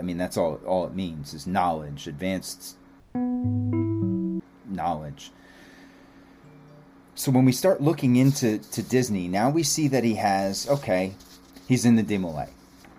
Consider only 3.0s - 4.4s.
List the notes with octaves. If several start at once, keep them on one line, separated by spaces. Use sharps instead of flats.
B3
G#2
E4
F#3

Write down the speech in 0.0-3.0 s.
I mean, that's all all it means is knowledge, advanced